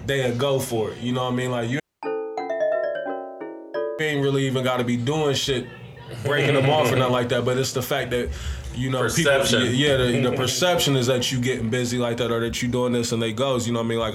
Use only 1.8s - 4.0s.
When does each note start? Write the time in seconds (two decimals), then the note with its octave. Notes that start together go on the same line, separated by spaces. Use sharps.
2.03 C#4 E4 A4 C5 A5
2.37 C#4 F4 A#4 F#5
2.50 E5
2.60 D#5
2.72 F#4 B4 E5
2.83 D5
2.95 C#5
3.06 C#4 F#4 A#4 C#5
3.40 E4 G#4 C5
3.74 F4 A4 C#5 D5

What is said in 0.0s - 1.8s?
they'll go for it. You know what I mean? Like you